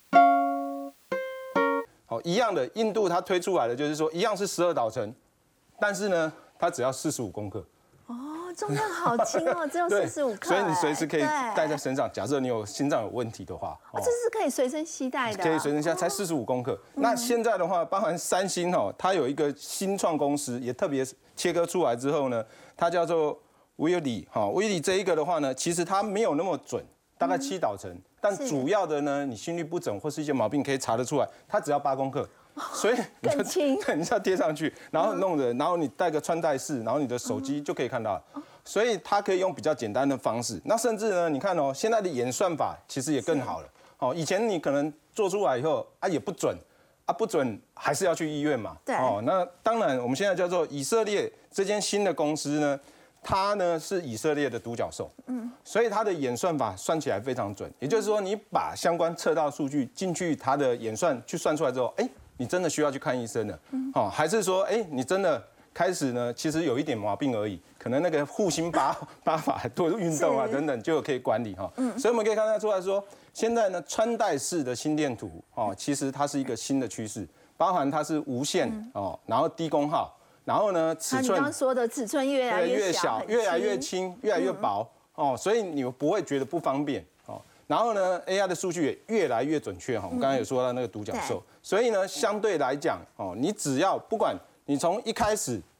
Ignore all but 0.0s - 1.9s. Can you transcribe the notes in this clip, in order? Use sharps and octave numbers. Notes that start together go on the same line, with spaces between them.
C#4 F5
C5
C#4 A#4